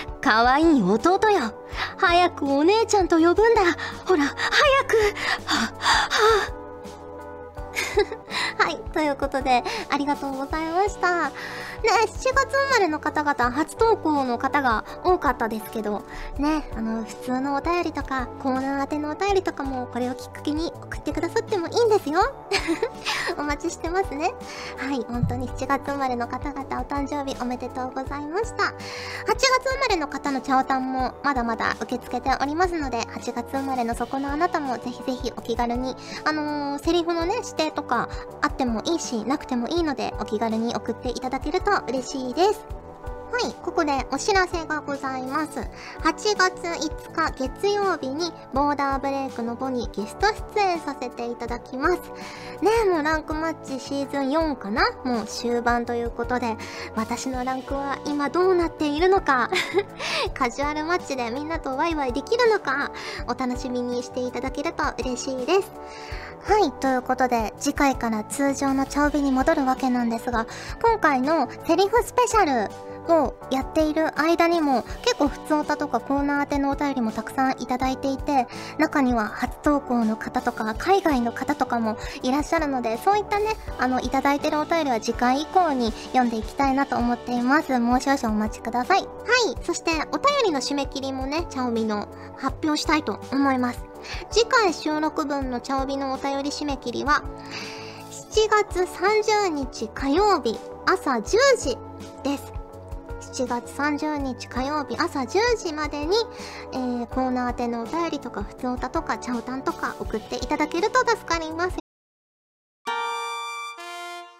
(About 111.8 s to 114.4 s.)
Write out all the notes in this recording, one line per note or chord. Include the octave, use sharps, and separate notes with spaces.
A#4 G5 A5 D6
F4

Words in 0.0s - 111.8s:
かわいい弟よ。早くお姉ちゃんと呼ぶんだ。ほら、早く。は、は、はい、ということで、ありがとうございました。ね、7月生まれの方々、初投稿の方が多かったですけど、ね、あの、普通のお便りとか、コーナー宛てのお便りとかも、これをきっかけに送ってくださってもいいんですよ。お待ちしてますね。はい、本当に7月生まれの方々、お誕生日おめでとうございました。8 月生まれの方のチャオタンも、まだまだ受け付けておりますので、8月生まれのそこのあなたも、ぜひぜひお気軽に、あのー、セリフのね、指定とか、あってもいいし、なくてもいいので、お気軽に送っていただけると嬉しいです。はい、ここでお知らせがございます。8 月5日月曜日にボーダーブレイクのボにゲスト出演させていただきます。ねえ、もうランクマッチシーズン4かな？もう終盤ということで、私のランクは今どうなっているのか？カジュアルマッチでみんなとワイワイできるのか、お楽しみにしていただけると嬉しいです。はい、ということで、次回から通常のチャオビに戻るわけなんですが、今回のセリフスペシャルをやっている間にも、結構普通歌とかコーナー宛てのお便りもたくさんいただいていて、中には初投稿の方とか、海外の方とかもいらっしゃるので、そういったね、あの、いただいてるお便りは次回以降に読んでいきたいなと思っています。もう少々お待ちください。はい、そしてお便りの締め切りもね、チャオミの発表したいと思います。次回収録分の茶帯のお便り締め切りは、7月30日火曜日朝10 時です。7月30日火曜日朝10時までに、えー、コーナー宛てのお便りとか、普通歌とか、チャオタンとか送っていただけると助かります。